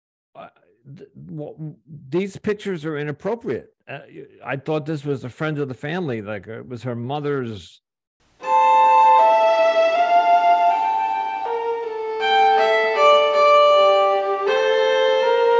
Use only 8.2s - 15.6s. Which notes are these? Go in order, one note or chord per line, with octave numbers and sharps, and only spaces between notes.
C5 A5
E5
F5 A5
G5
A#4
A4
G5
E5
D5
D5
G4
A4 C5
A#4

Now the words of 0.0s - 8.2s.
these pictures are inappropriate. Uh, I thought this was a friend of the family, like it was her mother's